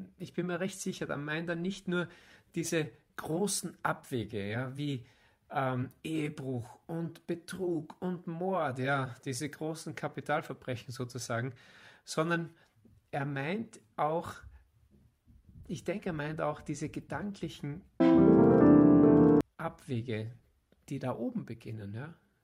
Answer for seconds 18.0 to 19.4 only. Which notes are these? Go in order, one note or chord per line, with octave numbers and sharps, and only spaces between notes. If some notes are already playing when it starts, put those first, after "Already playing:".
Already playing: F3 C4 E4
E2 G3
A3
C3 A#3
C4
E2 A#3 D4
F3
E2 A3
A#3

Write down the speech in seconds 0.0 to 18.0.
ich bin mir recht sicher, dann meint er nicht nur diese großen Abwege, ja, wie ähm, Ehebruch und Betrug und Mord, ja, diese großen Kapitalverbrechen sozusagen, sondern er meint auch, ich denke, er meint auch diese gedanklichen